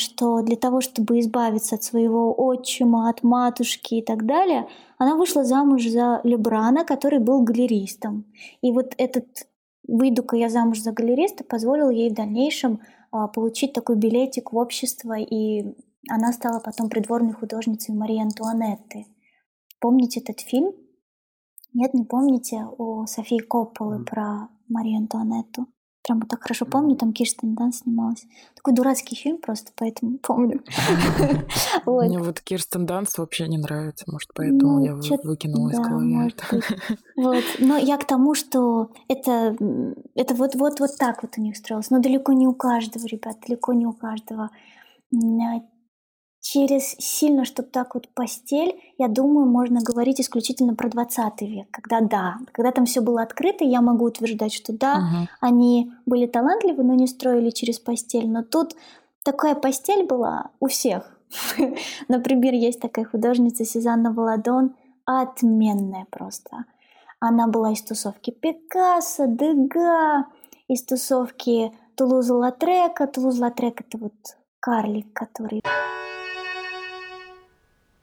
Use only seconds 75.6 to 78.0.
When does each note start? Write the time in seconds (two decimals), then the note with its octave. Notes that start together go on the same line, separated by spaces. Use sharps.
75.65 F#4 A4 D5 G#5 B5 F#6 G#6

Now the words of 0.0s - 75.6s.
что для того, чтобы избавиться от своего отчима, от матушки и так далее, она вышла замуж за Лебрана, который был галеристом. И вот этот «выйду-ка я замуж за галериста» позволил ей в дальнейшем а, получить такой билетик в общество, и она стала потом придворной художницей Марии Антуанетты. Помните этот фильм? Нет, не помните у Софии Копполы mm. про Марию Антуанетту? Прям так хорошо помню, там Кирстен Дан снималась. Такой дурацкий фильм просто, поэтому помню. Мне вот Кирстен Данс вообще не нравится, может, поэтому ну, я выкинула из головы. Вот, но я к тому, что это, это вот, вот, вот так вот у них строилось. Но далеко не у каждого, ребят, далеко не у каждого через сильно, чтобы так вот постель, я думаю, можно говорить исключительно про 20 век, когда да, когда там все было открыто, я могу утверждать, что да, uh-huh. они были талантливы, но не строили через постель, но тут такая постель была у всех. Например, есть такая художница Сезанна Валадон, отменная просто. Она была из тусовки Пикассо, Дега, из тусовки Тулуза Латрека. Тулуз Латрек это вот карлик, который